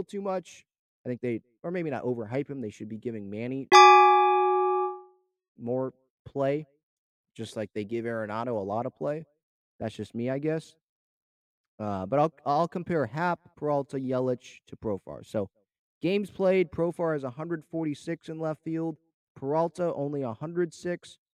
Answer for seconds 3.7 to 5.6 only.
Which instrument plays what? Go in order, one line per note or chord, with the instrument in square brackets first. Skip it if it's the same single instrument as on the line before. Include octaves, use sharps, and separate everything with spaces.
[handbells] F#4 G#5 D6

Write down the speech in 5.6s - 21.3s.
more play, just like they give Arenado a lot of play. That's just me, I guess. Uh, but I'll I'll compare Happ, Peralta, Yelich to Profar. So Games played, Profar is 146 in left field, Peralta only 106,